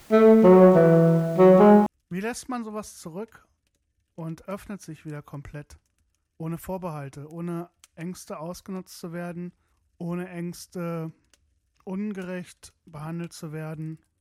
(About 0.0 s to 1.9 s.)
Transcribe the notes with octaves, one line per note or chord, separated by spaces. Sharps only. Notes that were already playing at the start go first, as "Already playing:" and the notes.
A3
F#3
E3
F#3
G#3